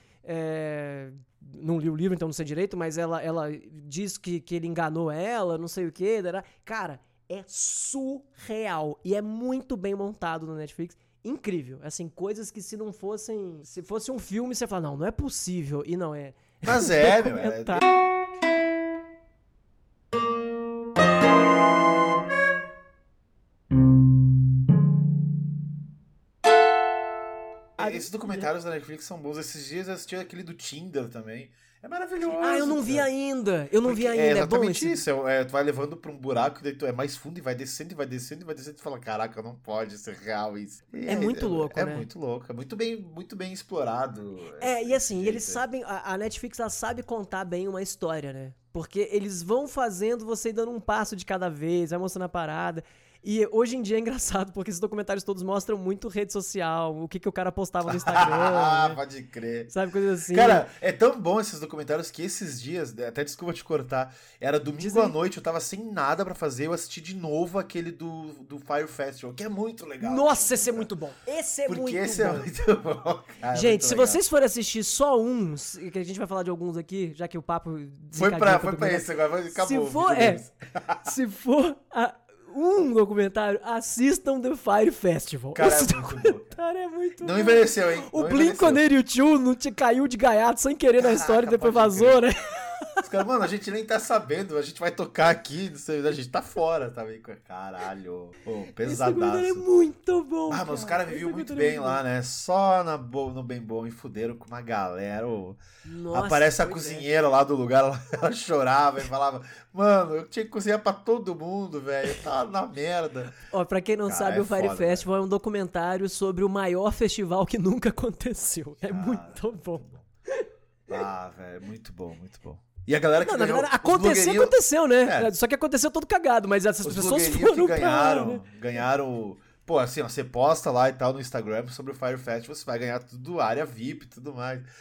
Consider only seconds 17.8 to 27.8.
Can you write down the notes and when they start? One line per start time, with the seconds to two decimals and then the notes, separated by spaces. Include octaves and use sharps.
17.81 F#4
18.42 E4
20.13 A#3
20.96 F2 F3 D#5
21.21 E3 C#4 A#4 C6
22.29 C#5
23.71 C2 C3
24.69 D3 F3 G#3
26.44 F4 A4 E5 F#5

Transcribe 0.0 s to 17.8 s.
É, não li o livro, então não sei direito, mas ela, ela diz que, que ele enganou ela, não sei o que. Cara, é surreal. E é muito bem montado no Netflix. Incrível. Assim, coisas que se não fossem. Se fosse um filme, você fala, não, não é possível. E não é. Mas é, meu, é,